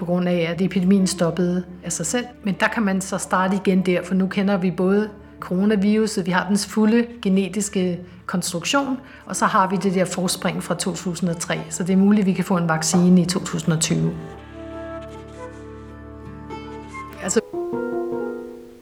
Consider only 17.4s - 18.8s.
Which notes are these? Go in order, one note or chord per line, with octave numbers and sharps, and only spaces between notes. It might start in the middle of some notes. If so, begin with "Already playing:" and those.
Already playing: G#4 B4
F4
B3 A#4
F4
B3 A#4
G#4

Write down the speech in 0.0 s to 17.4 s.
grund af, at epidemien stoppede af sig selv. Men der kan man så starte igen der, for nu kender vi både coronaviruset, vi har dens fulde genetiske konstruktion, og så har vi det der forspring fra 2003. Så det er muligt, at vi kan få en vaccine i 2020. Altså